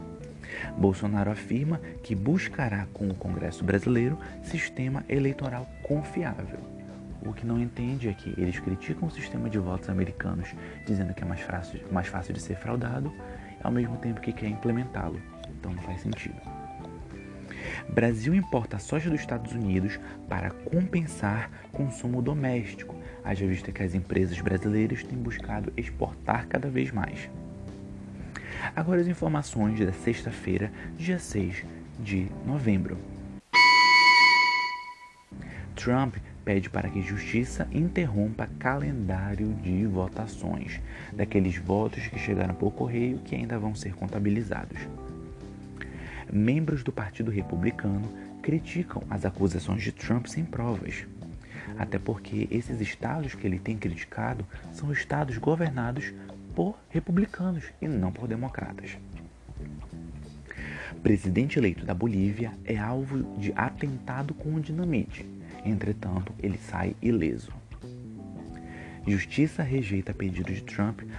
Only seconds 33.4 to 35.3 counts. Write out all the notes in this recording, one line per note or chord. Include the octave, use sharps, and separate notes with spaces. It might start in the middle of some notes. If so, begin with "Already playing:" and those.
B5 C#7